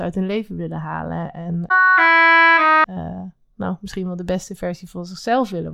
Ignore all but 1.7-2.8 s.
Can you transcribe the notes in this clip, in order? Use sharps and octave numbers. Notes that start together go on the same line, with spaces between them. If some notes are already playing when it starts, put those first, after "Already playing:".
Already playing: F#4
E4
D#4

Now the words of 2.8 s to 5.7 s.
eh, nou, misschien wel de beste versie van zichzelf willen